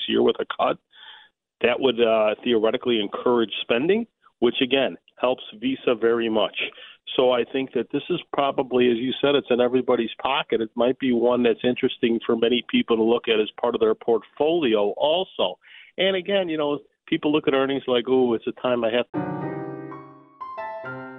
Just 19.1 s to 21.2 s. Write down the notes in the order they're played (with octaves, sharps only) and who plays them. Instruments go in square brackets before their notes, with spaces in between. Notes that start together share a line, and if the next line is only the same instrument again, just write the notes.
[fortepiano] G2 A#2 D3 D#3 F3 F#3
C#3 E3 D#4 G4
C#6
C6
E5 A5
C3 C4 F6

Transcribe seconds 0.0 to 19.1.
year with a cut that would uh, theoretically encourage spending which again helps visa very much. So i think that this is probably as you said it's in everybody's pocket. It might be one that's interesting for many people to look at as part of their portfolio also. And again you know people look at earnings like oh it's a time i have